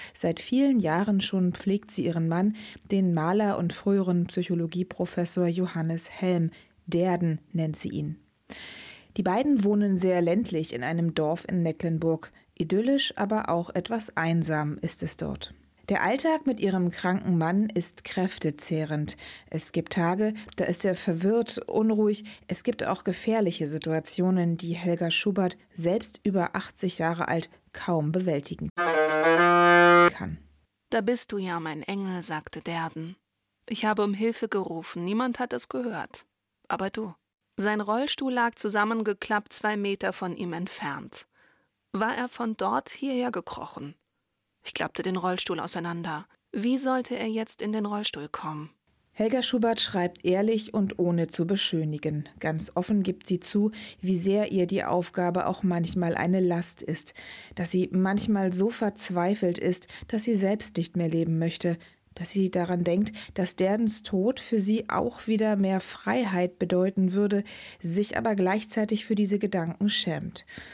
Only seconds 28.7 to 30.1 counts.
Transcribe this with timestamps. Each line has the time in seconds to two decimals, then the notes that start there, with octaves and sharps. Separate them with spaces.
28.78 F3
28.86 E3
28.93 D#3
29.08 D#3
29.23 E3
29.37 F3